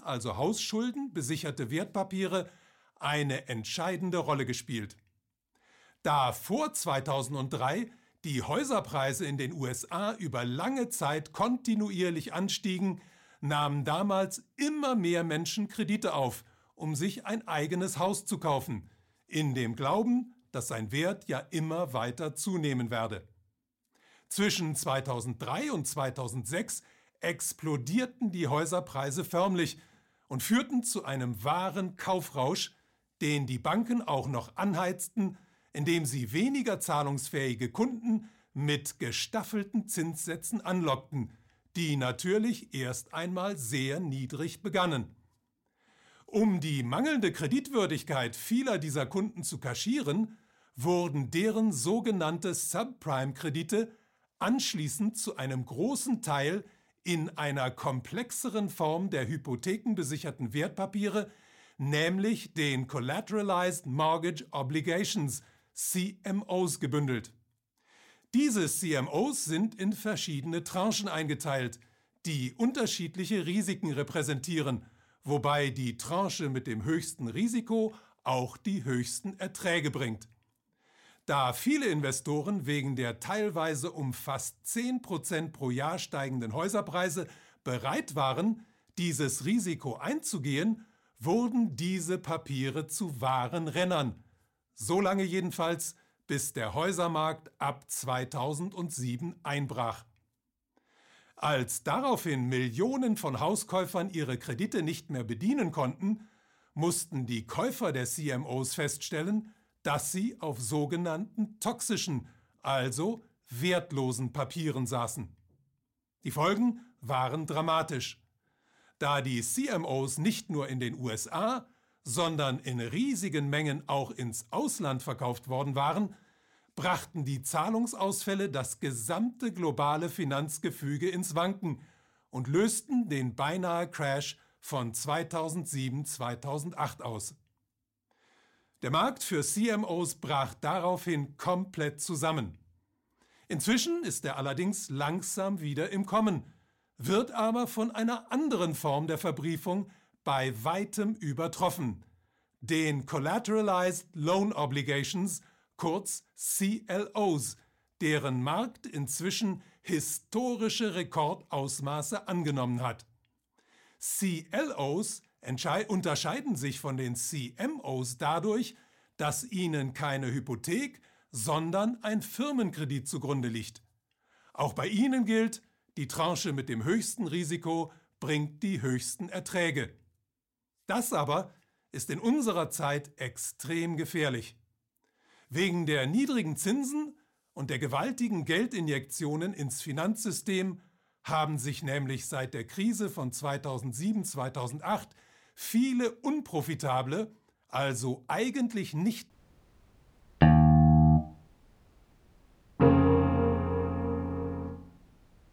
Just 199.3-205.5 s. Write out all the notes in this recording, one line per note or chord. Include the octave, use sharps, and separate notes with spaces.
D#2
F1 C#3 A#3